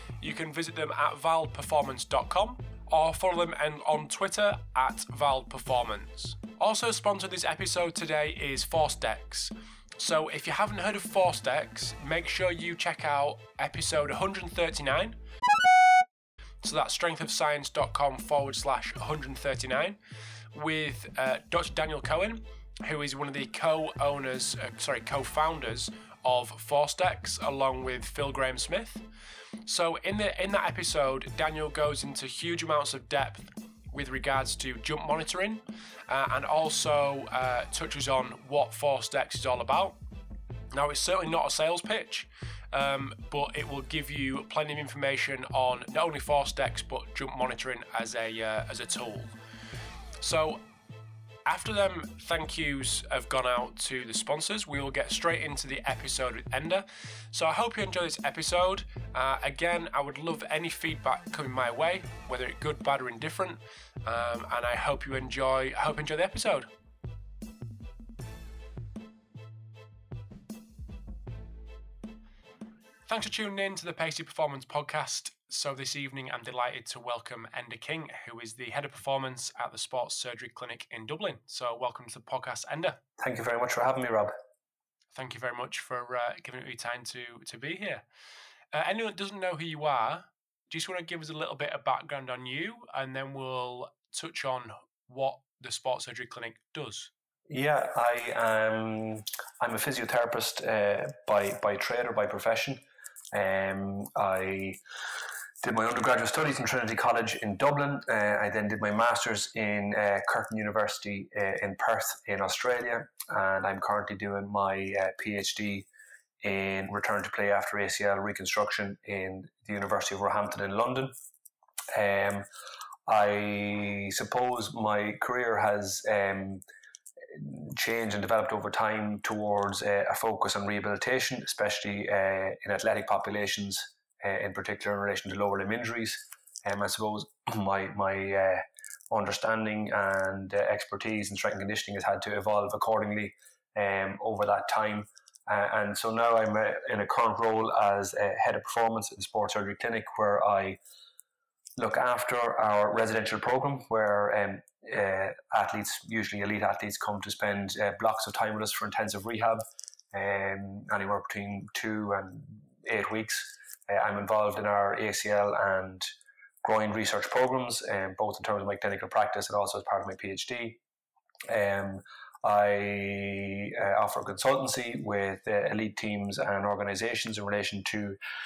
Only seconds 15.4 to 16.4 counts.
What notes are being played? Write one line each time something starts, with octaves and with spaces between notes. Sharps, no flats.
B5
G#5
E6
F#6
F#5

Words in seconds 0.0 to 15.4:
you can visit them at valdperformance.com or follow them on Twitter at valdperformance. Also, sponsored this episode today is ForceDecks. So, if you haven't heard of ForceDecks, make sure you check out episode 139.